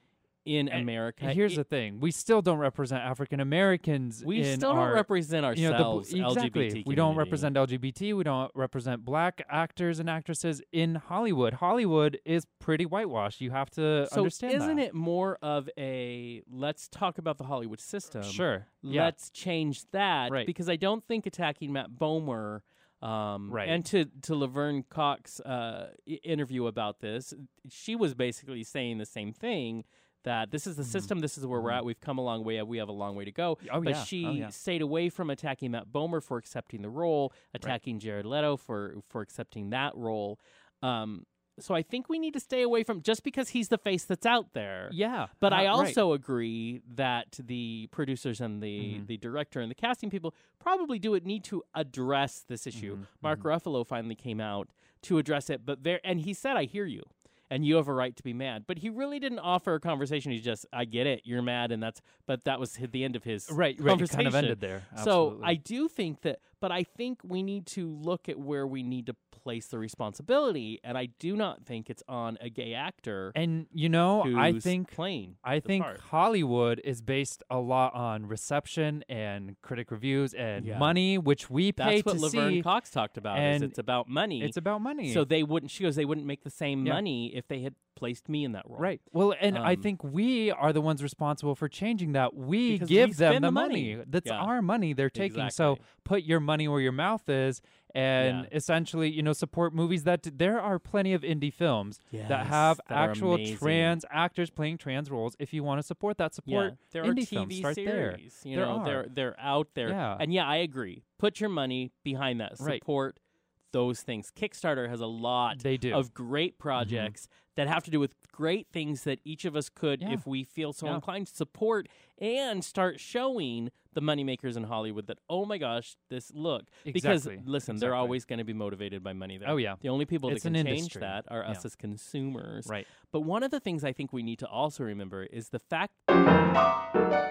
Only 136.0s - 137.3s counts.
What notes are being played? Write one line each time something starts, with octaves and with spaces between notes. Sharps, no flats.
F3 F#3 C#4 G4 C5 C#5
G#1 F2 E3 A3 A#4 C5
E5 F#5 A#5 C6 D6 D#6
F#3 A#3 D#4 A4
D5 F#5